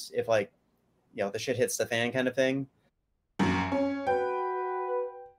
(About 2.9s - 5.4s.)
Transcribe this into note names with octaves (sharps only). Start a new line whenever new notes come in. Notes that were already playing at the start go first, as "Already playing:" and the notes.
A#1 F#2
C#4
F#4 B4 G5